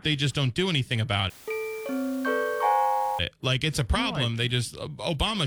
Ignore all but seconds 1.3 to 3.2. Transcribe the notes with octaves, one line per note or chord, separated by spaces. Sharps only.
A4 D7
C4 C#5
A4 B4 D5 C#6 G6
C5 F#5 G#5 A#5 C#6